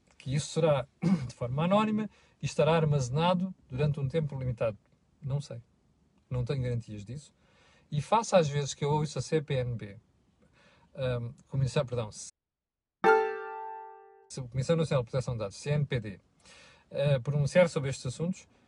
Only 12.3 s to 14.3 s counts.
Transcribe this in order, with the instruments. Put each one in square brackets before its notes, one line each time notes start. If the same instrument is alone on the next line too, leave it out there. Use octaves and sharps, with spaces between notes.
[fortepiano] G4 A5 F6 [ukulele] A4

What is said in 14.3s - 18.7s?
Comissão Nacional de Proteção de Dados, CNPD, uh, eh, pronunciar sobre estes assuntos,